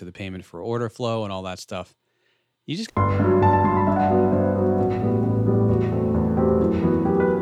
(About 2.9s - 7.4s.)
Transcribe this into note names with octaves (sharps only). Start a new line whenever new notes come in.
G1 C6
G2 F#3
G1 A5
A5
G2 F#3 C6
B5
G2 E5
F#5
E5
F#3 B3
G2 C5
F#3 B3 F#4
A1 F#4
A2 G3 B3
A1
A2 G3 B3
E2 F#4
B2 A3 C4
E2 A4
B2 A3 C4 G4
F#2 E4
E3 B3 F#4
F#2 G4
B4